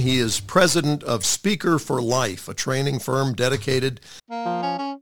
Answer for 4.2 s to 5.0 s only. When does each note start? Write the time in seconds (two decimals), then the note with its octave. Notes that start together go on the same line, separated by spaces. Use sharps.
4.30 A#3
4.46 F3
4.63 C#4
4.78 C#4